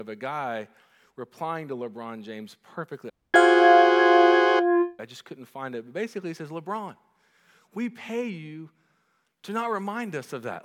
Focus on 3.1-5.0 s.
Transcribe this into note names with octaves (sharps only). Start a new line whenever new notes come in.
F4 F#4 G#4 C5 F5 G#6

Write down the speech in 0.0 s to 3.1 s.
of a guy replying to LeBron James perfectly.